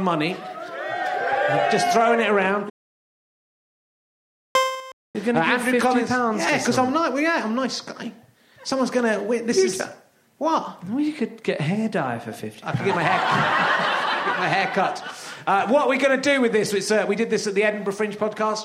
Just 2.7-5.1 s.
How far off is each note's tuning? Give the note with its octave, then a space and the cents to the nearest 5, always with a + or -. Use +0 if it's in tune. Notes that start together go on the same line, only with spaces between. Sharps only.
C5 +0 C6 +0